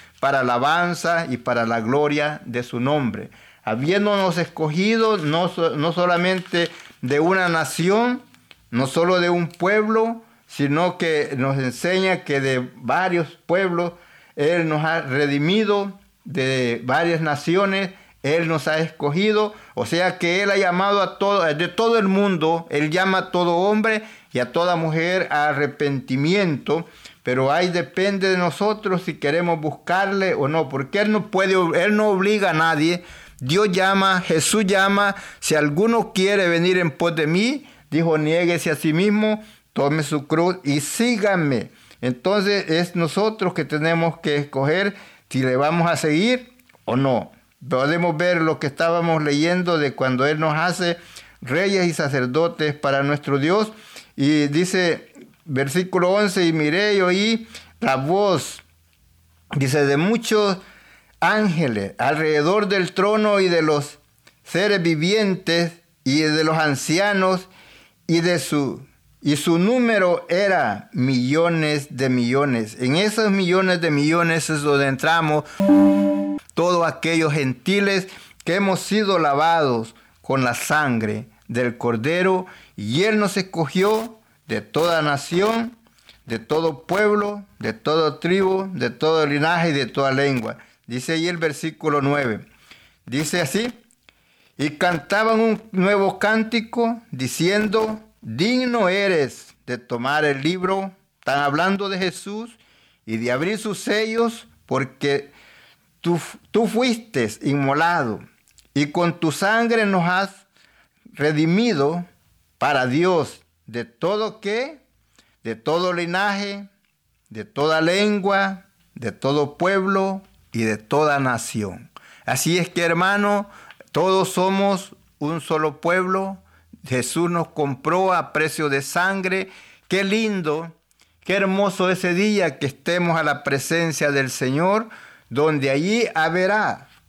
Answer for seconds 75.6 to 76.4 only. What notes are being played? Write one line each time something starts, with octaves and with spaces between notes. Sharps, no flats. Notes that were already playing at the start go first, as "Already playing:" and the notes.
Already playing: G3
D4